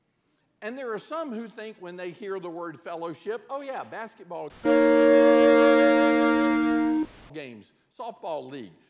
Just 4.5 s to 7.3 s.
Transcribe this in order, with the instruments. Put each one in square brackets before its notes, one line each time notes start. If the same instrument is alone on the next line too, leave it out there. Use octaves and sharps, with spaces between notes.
[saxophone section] A#3 [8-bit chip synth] D#4 [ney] C#5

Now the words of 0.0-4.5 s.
And there are some who think when they hear the word fellowship, oh, yeah, basketball